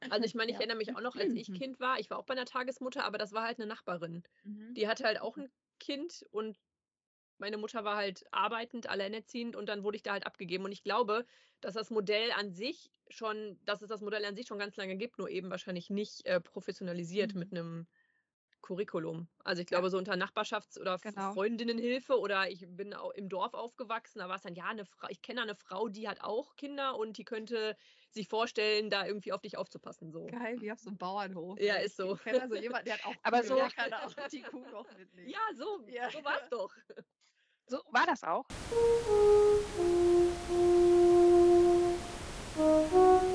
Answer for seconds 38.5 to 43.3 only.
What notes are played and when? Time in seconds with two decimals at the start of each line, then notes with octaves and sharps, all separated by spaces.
38.72 A#4
39.07 G#4
39.76 F4
40.46 F4
42.57 D#4
42.92 F#4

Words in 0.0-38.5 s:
Also ich meine, ich ja. erinnere mich auch noch, als ich Kind war, ich war auch bei einer Tagesmutter, aber das war halt eine Nachbarin. Mhm. Die hatte halt auch ein Kind und meine Mutter war halt arbeitend, alleinerziehend und dann wurde ich da halt abgegeben. Und ich glaube, dass das Modell an sich schon, dass es das Modell an sich schon ganz lange gibt, nur eben wahrscheinlich nicht äh, professionalisiert mhm. mit einem Curriculum. Also ich glaube, ja. so unter Nachbarschafts- oder genau. Freundinnenhilfe oder ich bin auch im Dorf aufgewachsen, da war es dann, ja, eine Frau, ich kenne eine Frau, die hat auch Kinder und die könnte sich vorstellen, da irgendwie auf dich aufzupassen. So. Geil, wie auf so einem Bauernhof. Ja, ist so. Ich kenne also jemanden, der hat auch Aber so kann auch die Kuh noch mitnehmen. Ja, so, ja. so war es doch. So war das auch.